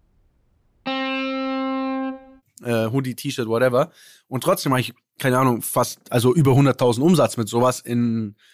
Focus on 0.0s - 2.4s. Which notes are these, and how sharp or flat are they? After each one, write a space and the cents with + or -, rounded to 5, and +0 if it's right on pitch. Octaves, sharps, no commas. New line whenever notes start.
C4 +25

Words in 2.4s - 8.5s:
Äh, Hoodie, T-Shirt, whatever. Und trotzdem mache ich, keine Ahnung, fast, also über 100.000 Umsatz mit sowas in